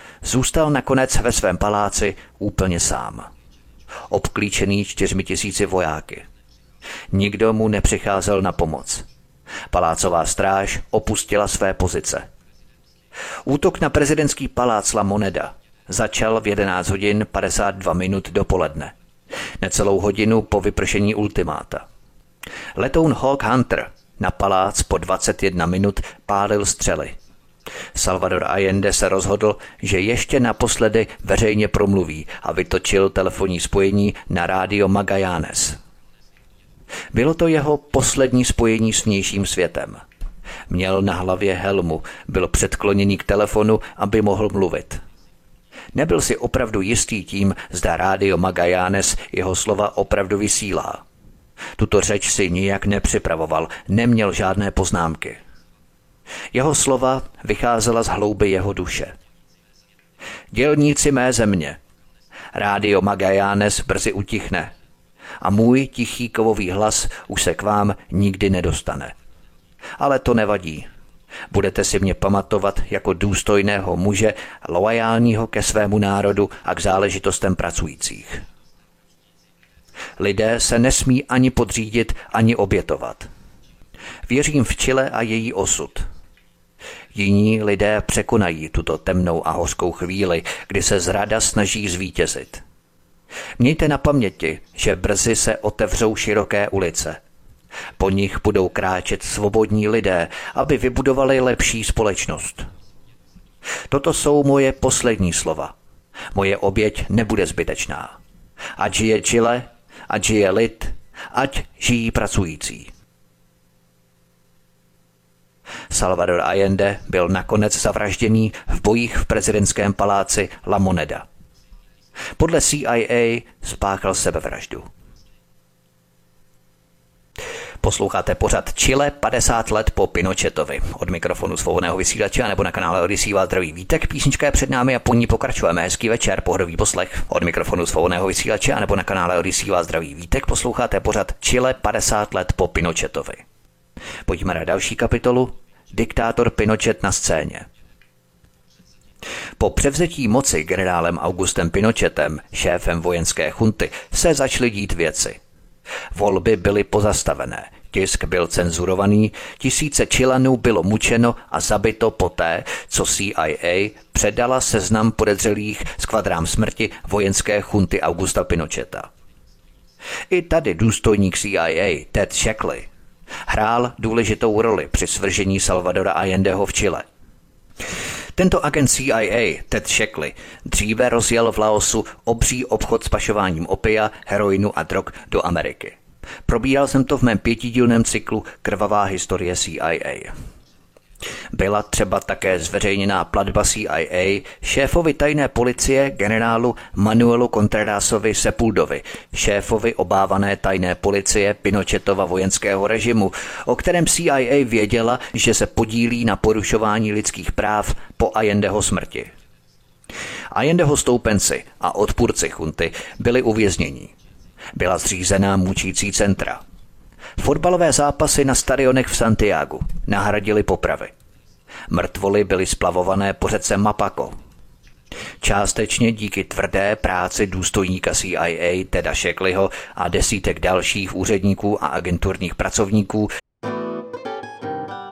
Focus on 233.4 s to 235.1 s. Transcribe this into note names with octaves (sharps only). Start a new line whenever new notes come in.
E3 A3 B3 C#4 D4 F#4
B4 C5
C#4 G4 A4 G#5
G#5
G2 C3 D#3
G3 F#5